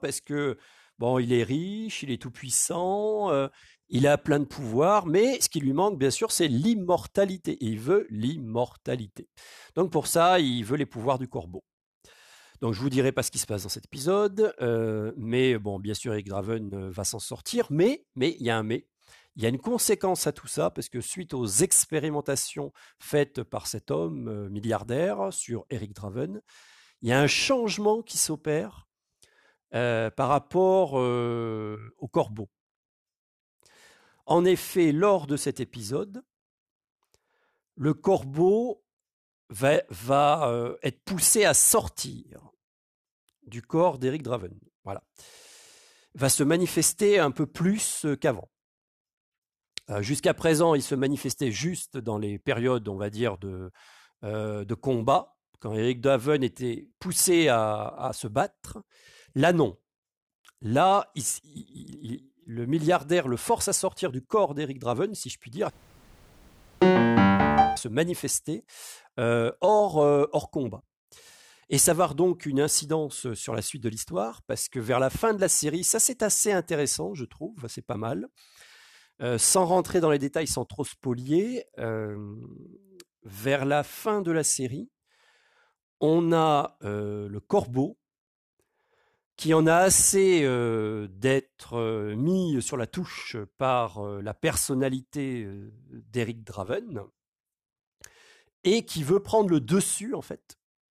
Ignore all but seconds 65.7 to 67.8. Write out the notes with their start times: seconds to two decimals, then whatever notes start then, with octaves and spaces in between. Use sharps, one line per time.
66.82 F#3
66.96 A#2
67.17 G2
67.39 D2
67.58 G5